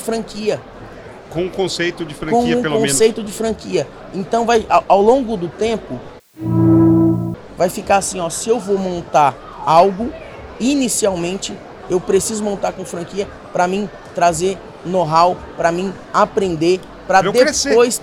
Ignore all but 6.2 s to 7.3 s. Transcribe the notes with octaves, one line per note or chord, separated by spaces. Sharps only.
A#1 F2 E4